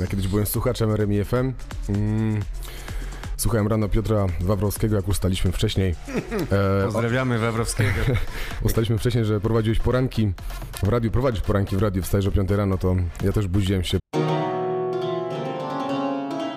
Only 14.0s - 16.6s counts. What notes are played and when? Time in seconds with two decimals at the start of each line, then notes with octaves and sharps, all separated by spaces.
14.13 B2 D#3 F#3 A#3 D#4
14.28 E3 E4
14.93 F4
15.01 E3 E4
15.30 D3 G3 A#3 C4
15.45 C4
15.60 D4
15.70 C#4
15.80 C4
15.89 C#3 C#4
16.31 E4
16.40 D#4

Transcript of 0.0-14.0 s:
Ja kiedyś byłem słuchaczem RMI FM. Mm. Słuchałem rano Piotra Wawrowskiego, jak ustaliśmy wcześniej. E, Pozdrawiamy Wawrowskiego. Ustaliśmy wcześniej, że prowadziłeś poranki w radiu, prowadzisz poranki w radiu, wstajesz o 5 rano, to ja też budziłem się